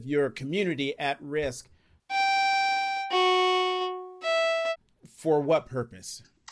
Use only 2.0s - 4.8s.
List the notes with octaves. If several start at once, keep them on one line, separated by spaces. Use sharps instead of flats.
G5
F#4
E5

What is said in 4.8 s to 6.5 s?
for what purpose